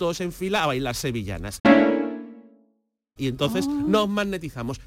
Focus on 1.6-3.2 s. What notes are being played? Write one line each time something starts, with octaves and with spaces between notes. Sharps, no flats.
A3 A#3 C#4 D4 E4